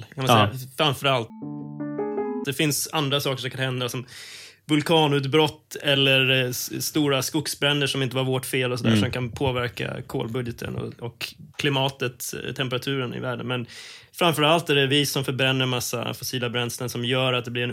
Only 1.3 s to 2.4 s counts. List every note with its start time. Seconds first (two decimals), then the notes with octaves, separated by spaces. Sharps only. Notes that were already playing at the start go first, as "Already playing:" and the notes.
Already playing: A3
1.42 D3
1.61 D3
1.80 D4
1.98 A3 G#4
2.12 C4
2.17 G#4
2.25 B3